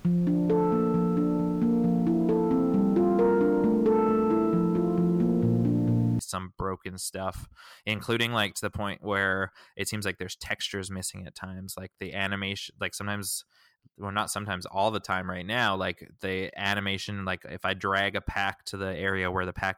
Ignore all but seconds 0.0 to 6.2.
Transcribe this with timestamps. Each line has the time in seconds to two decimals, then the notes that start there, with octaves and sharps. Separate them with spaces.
0.05 F3
0.27 D4
0.50 A4
0.72 A#3
0.94 F3
1.17 D4
1.39 F3
1.62 A#3
1.84 F3
2.07 E4
2.29 A4
2.51 C4
2.74 G3
2.96 F4
3.19 A#4
3.41 D4
3.64 A3
3.86 A4
4.08 A3
4.30 E4
4.53 F3
4.75 F4
4.98 F3
5.20 A#3
5.43 A#2
5.65 D4
5.87 A#2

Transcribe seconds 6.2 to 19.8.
some broken stuff including like to the point where it seems like there's textures missing at times like the animation like sometimes well not sometimes all the time right now like the animation like if i drag a pack to the area where the pack